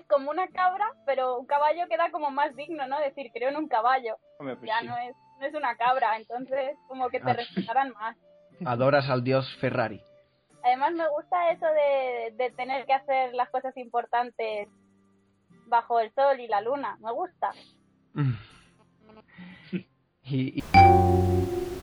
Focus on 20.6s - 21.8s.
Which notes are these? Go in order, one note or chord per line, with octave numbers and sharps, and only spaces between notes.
F#2 C#4 F4 F#4 G5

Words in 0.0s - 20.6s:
como una cabra, pero un caballo queda como más digno, ¿no? Decir, creo en un caballo. Hombre, pues ya sí. no es no es una cabra, entonces como que te Ah. respetarán más. Adoras al dios Ferrari. Además me gusta eso de, de tener que hacer las cosas importantes bajo el sol y la luna. Me gusta. ¿Y,